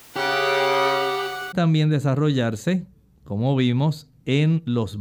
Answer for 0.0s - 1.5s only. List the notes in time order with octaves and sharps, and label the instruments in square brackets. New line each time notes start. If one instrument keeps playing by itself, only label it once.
[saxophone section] C#3 [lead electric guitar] G4 [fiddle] F#5